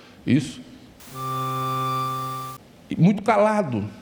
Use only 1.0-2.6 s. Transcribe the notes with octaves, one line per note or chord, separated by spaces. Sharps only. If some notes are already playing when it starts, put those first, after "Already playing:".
C3 D6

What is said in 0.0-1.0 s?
isso,